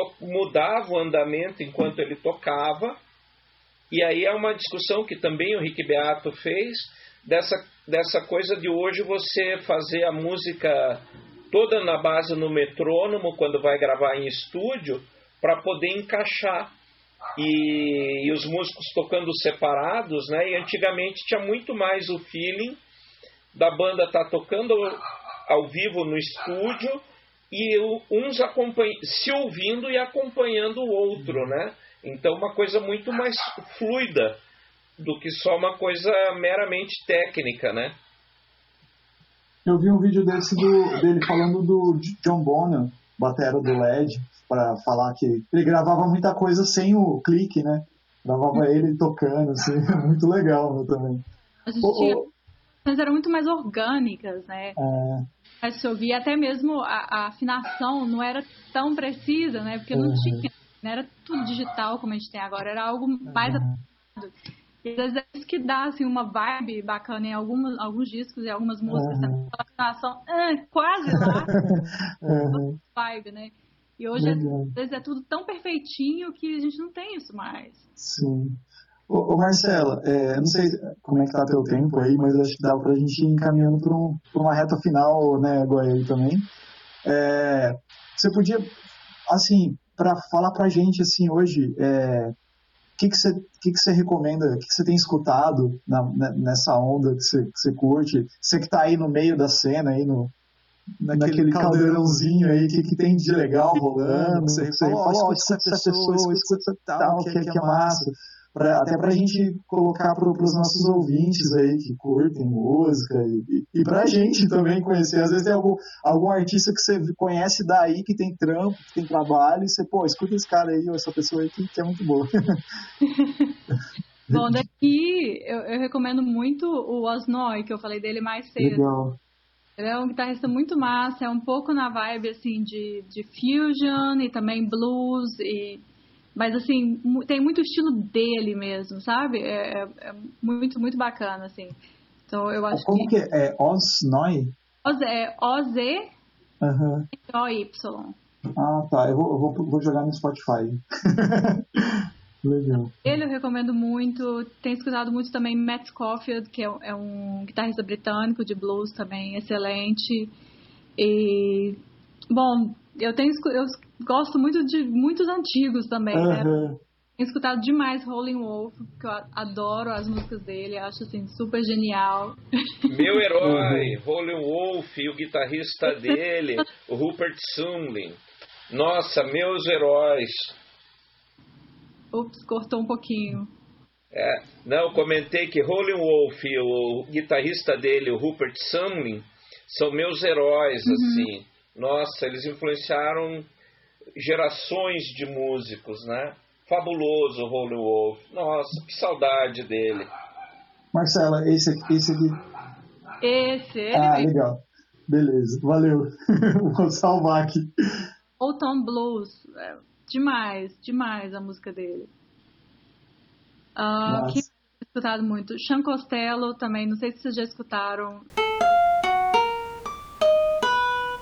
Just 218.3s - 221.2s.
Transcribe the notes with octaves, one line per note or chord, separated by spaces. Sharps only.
A4
F5
F#4
A#4
D6
D#5
B4